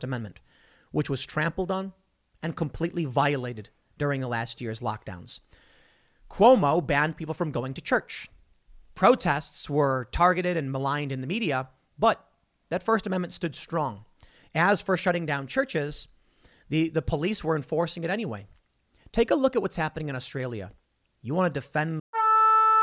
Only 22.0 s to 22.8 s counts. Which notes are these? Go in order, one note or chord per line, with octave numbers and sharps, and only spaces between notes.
A4